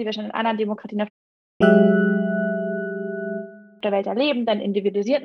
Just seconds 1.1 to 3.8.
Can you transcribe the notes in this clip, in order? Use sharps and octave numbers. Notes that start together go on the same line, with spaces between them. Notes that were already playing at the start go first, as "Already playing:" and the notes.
F#3 G#3 G4 E5 F#6